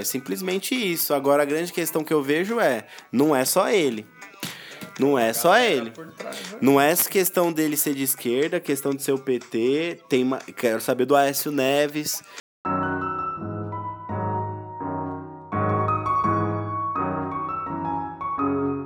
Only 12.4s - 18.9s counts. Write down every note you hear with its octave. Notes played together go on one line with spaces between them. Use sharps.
F#2 D#3 F#3 E6
F#6
E6
E6
G#2 E3
B5
G#2 D#3 F#3 A#5
F#2 D#3 F#3
G#2 D#3 F#3 C#6
C#6
D#6
C#6
G#2 E3 C#6
F#2 D#3 F#3 D#6
C#6
E6
F#2 E3 A#5
G#5
C#6
F#2 C#3 F#3 D#6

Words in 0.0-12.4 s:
Simplesmente isso. Agora a grande questão que eu vejo é: não é só ele. Não é só ele. Não é essa questão dele ser de esquerda, questão de ser o PT. Tem ma- quero saber do Aécio Neves,